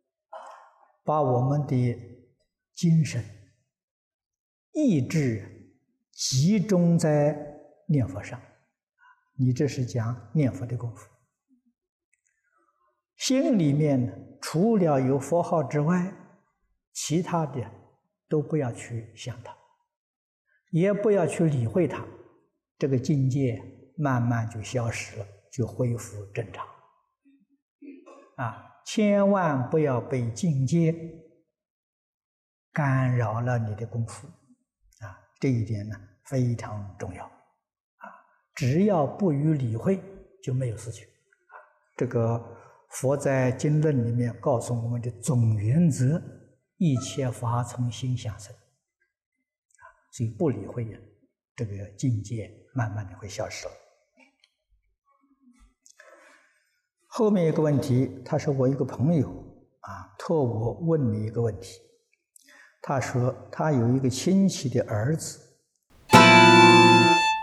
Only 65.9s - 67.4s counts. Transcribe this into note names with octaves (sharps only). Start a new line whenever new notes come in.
A#2 F3 F#3 B3 E4 B4 A5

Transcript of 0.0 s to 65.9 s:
把我们的精神、意志集中在念佛上。你这是讲念佛的功夫，心里面除了有佛号之外，其他的都不要去想它，也不要去理会它，这个境界慢慢就消失了，就恢复正常。啊，千万不要被境界干扰了你的功夫，啊，这一点呢非常重要。啊，只要不予理会，就没有事情。啊，这个。佛在经论里面告诉我们的总原则：一切法从心想生。啊，所以不理会人，这个境界慢慢的会消失了。后面一个问题，他说我一个朋友啊，托我问你一个问题。他说他有一个亲戚的儿子，